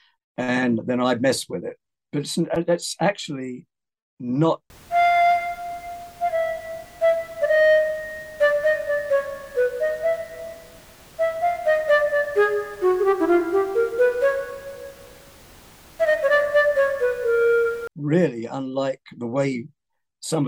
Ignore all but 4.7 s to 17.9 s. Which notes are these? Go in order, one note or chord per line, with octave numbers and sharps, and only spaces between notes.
F5
F5
E5
E5
D5
D#5
D5
D#5
D5
C#5
B4
D#5
E5
E5
F5
D#5
D5
D5
G#4
F#4
G#4
G4
E4
F4
G4
A#4
B4
C#5
E5
D#5
C#5
D5
D5
C#5
B4
A#4